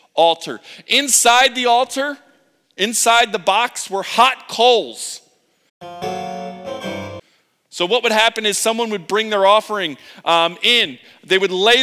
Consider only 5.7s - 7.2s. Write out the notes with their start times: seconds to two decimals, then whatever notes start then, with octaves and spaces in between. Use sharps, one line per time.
5.81 F3
6.02 F#3 A#3 B3 A4 C#5
6.65 A2 C4
6.81 G2 E3 G3 A#4 C5 C#6